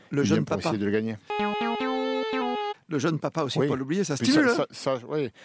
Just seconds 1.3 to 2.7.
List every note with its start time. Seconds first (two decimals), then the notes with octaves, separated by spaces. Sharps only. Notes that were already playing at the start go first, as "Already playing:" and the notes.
Already playing: G#4
1.39 G#3
1.61 A#3
1.80 C4 A4
2.33 C4
2.41 B3 G#4